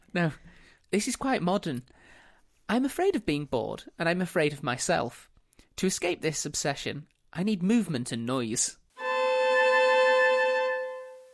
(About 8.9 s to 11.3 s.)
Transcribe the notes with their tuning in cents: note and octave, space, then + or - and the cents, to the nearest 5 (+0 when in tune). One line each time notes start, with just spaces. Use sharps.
C5 -25 A5 +0